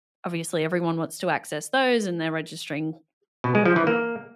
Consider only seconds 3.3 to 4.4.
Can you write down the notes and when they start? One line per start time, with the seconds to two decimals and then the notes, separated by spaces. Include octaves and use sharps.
3.44 B2
3.55 G#3
3.65 F3
3.76 E3
3.87 A#3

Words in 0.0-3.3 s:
obviously, everyone wants to access those and they're registering